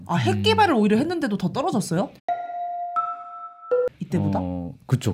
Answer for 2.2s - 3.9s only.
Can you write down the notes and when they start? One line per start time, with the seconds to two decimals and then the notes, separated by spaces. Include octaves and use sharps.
2.28 F5
2.96 E6
3.71 B4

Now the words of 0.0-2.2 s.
아, 핵 개발을 오히려 했는데도 더 떨어졌어요?